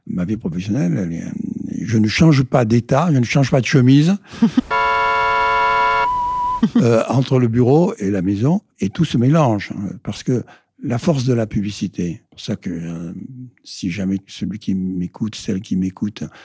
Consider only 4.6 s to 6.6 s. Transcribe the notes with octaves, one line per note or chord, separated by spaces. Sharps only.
A4 C#5 F5 B5